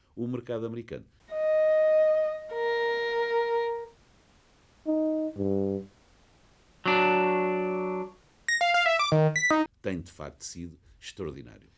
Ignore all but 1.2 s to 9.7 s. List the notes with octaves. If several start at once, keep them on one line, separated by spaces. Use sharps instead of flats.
D#5
A#4
D#4
G2
F#3 D4
A#6
F5
F5
E5
D6
D#3
B6
D#4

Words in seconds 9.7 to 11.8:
tem de facto sido extraordinário.